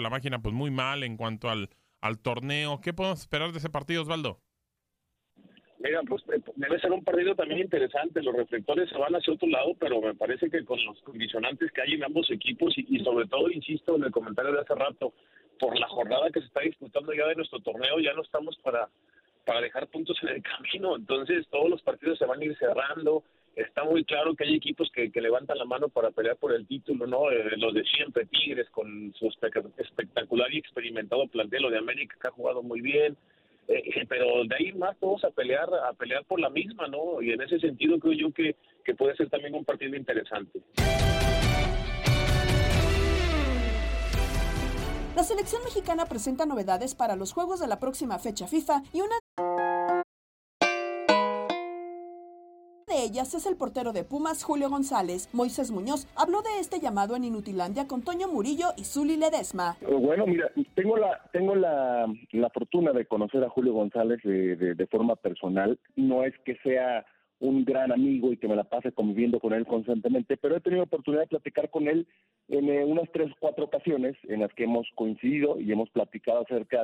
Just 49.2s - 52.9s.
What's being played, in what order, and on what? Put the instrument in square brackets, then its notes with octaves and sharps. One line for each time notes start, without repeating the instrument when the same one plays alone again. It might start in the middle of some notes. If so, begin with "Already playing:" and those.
[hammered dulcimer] F3
G#5
F4
[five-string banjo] F4 G4 D5
G#3 B4 B5
F4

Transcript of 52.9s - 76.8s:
de ellas es el portero de Pumas, Julio González. Moisés Muñoz habló de este llamado en Inutilandia con Toño Murillo y Zuli Ledesma. Bueno, mira, tengo la tengo la, la fortuna de conocer a Julio González de, de- de forma personal. No es que sea un gran amigo y que me la pase conviviendo con él constantemente, pero he tenido oportunidad de platicar con él en eh, unas tres, cuatro ocasiones en las que hemos coincidido y hemos platicado acerca